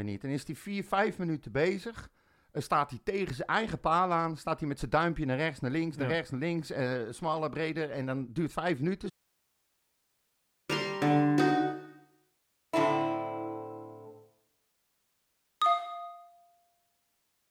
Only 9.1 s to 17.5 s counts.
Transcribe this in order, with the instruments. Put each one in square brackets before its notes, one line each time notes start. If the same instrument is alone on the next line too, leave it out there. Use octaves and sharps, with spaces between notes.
[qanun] G3 A#5 C6
D3
D#4 F#4
[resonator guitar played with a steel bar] A2 D3 C4 E4
[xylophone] F5 D#6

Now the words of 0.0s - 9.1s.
niet. Dan is hij vier, vijf minuten bezig. Dan staat hij tegen zijn eigen paal aan. Staat hij met zijn duimpje naar rechts, naar links, naar Ja. rechts, naar links. eh smaller, breder. En dan duurt vijf minuten.